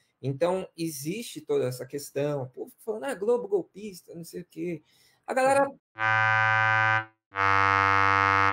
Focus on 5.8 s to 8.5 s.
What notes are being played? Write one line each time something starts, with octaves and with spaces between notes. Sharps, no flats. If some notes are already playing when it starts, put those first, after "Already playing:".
A2
G2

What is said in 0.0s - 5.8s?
Então, existe toda essa questão. O povo falando, ah, Globo golpista, não sei o quê. A galera